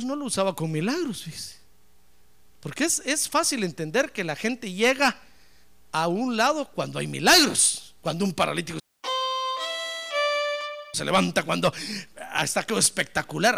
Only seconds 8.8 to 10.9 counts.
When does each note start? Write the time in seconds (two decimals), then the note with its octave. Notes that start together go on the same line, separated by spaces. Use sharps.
9.04 C5
9.59 E5
10.12 D5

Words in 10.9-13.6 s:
se levanta, cuando está quedó espectacular.